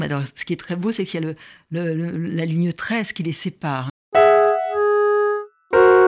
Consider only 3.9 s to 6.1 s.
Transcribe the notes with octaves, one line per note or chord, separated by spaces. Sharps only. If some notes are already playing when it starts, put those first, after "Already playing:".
G#4 E5 F#5
G#4
F#4 A#4 C5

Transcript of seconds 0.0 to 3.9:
Alors, ce qui est très beau, c'est qu'il y a le, la ligne 13 qui les sépare.